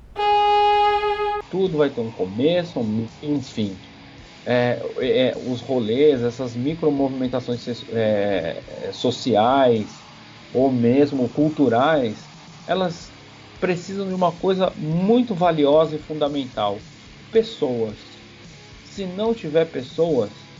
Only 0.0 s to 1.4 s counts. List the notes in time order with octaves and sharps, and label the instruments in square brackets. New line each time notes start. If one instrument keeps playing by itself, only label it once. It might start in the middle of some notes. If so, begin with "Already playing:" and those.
[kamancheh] G#4